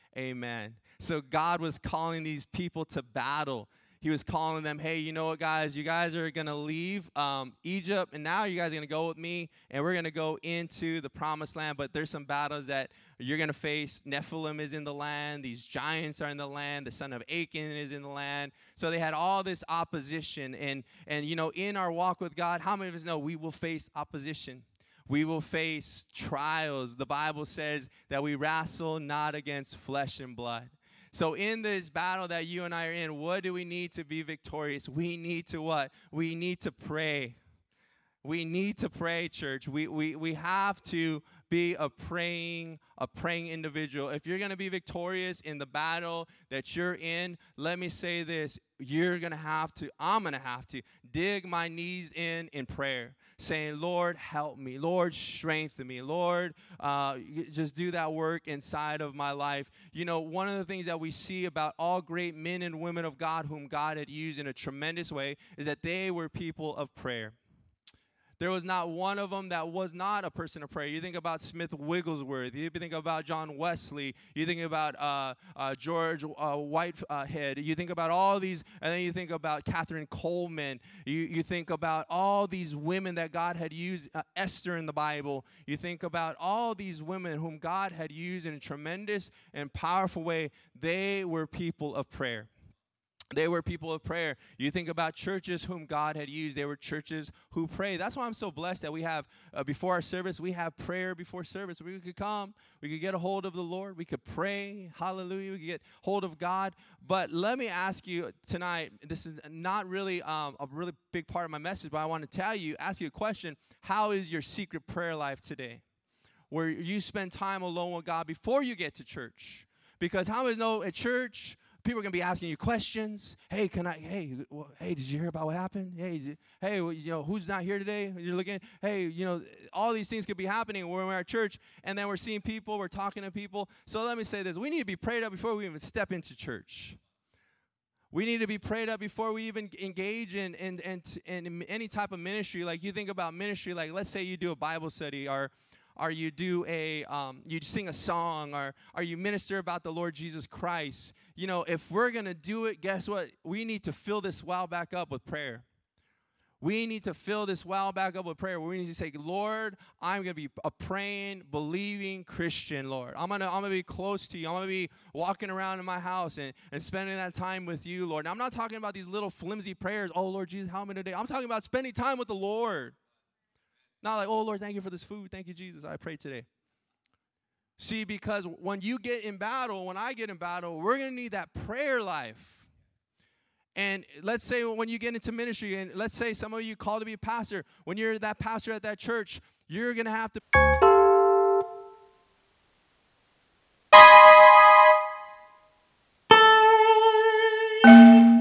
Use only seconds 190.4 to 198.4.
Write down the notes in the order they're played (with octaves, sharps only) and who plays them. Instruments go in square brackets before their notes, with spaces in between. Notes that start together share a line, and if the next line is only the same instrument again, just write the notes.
[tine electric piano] D2 C5 G#5 C#6 G#6 C#7
G4 A4 F5 A5 C6 E6
[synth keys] D#5 G#5 B5 C6 D#6
[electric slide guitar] A4
[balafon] A#3 E5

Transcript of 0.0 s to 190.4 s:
amen. So God was calling these people to battle he was calling them, hey, you know what, guys? You guys are going to leave um, Egypt, and now you guys are going to go with me, and we're going to go into the promised land. But there's some battles that you're going to face. Nephilim is in the land, these giants are in the land, the son of Achan is in the land. So they had all this opposition. And, and you know, in our walk with God, how many of us know we will face opposition? We will face trials. The Bible says that we wrestle not against flesh and blood. So, in this battle that you and I are in, what do we need to be victorious? We need to what? We need to pray. We need to pray, church. We, we, we have to be a praying, a praying individual. If you're going to be victorious in the battle that you're in, let me say this. You're going to have to, I'm going to have to dig my knees in in prayer, saying, Lord, help me. Lord, strengthen me. Lord, uh, just do that work inside of my life. You know, one of the things that we see about all great men and women of God whom God had used in a tremendous way is that they were people of prayer. There was not one of them that was not a person of prayer. You think about Smith Wigglesworth. You think about John Wesley. You think about uh, uh, George uh, Whitehead. You think about all these, and then you think about Kathryn Kuhlman. You, you think about all these women that God had used, uh, Esther in the Bible. You think about all these women whom God had used in a tremendous and powerful way. They were people of prayer. They were people of prayer. You think about churches whom God had used, they were churches who pray. That's why I'm so blessed that we have, uh, before our service, we have prayer before service. We could come, we could get a hold of the Lord, we could pray, hallelujah, we could get hold of God. But let me ask you tonight this is not really um, a really big part of my message, but I want to tell you, ask you a question How is your secret prayer life today? Where you spend time alone with God before you get to church. Because how many know at church, People are gonna be asking you questions. Hey, can I? Hey, well, hey, did you hear about what happened? Hey, did, hey, well, you know who's not here today? You're looking. Hey, you know, all these things could be happening when we're at church, and then we're seeing people, we're talking to people. So let me say this: we need to be prayed up before we even step into church. We need to be prayed up before we even engage in, in, in, in any type of ministry. Like you think about ministry, like let's say you do a Bible study or or you do a um, you sing a song or or you minister about the lord jesus christ you know if we're gonna do it guess what we need to fill this well back up with prayer we need to fill this well back up with prayer. We need to say, Lord, I'm gonna be a praying, believing Christian, Lord. I'm gonna, I'm gonna be close to you. I'm gonna be walking around in my house and, and spending that time with you, Lord. Now, I'm not talking about these little flimsy prayers, oh Lord Jesus, how many today? I'm talking about spending time with the Lord. Not like, oh Lord, thank you for this food. Thank you, Jesus. I pray today. See, because when you get in battle, when I get in battle, we're gonna need that prayer life. And let's say when you get into ministry, and let's say some of you call to be a pastor, when you're that pastor at that church, you're gonna have to